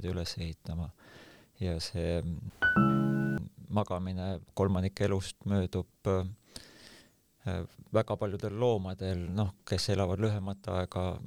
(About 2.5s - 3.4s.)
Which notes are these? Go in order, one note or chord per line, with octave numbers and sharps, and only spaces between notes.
F#6
C#3 E3 G#3 E6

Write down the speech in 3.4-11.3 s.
magamine kolmandik elust möödub äh, väga paljudel loomadel, noh, kes elavad lühemat aega,